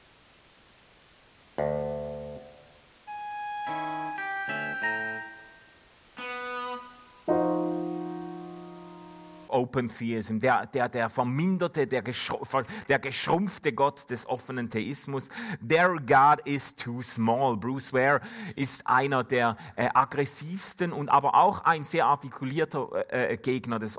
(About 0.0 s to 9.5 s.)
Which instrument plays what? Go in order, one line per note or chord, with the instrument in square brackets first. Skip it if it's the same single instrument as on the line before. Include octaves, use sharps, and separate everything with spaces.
[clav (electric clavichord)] D2
[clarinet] G#5
[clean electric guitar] D#3 C#4 E4
[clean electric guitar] G4 [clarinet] G5
[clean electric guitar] D2 C#4 E5
A2 A#5
[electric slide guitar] B3
[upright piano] F3 D#4 F4 F#4 C5 D#5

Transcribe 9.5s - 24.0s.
open theism, der, der, der verminderte, der, der geschrumpfte Gott des offenen Theismus. Their God is too small. Bruce Ware ist einer der äh, aggressivsten und aber auch ein sehr artikulierter äh, äh, Gegner des